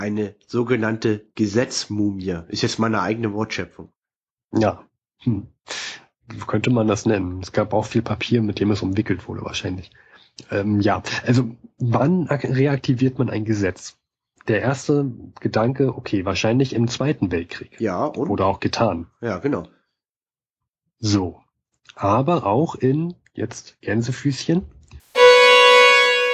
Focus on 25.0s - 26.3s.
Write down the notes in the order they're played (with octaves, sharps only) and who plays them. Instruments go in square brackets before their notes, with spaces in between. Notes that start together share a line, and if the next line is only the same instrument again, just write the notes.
[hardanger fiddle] B4 C#5